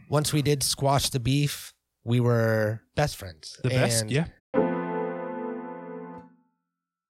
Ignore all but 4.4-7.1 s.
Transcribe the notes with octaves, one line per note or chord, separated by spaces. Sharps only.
F3 A3 B3 C4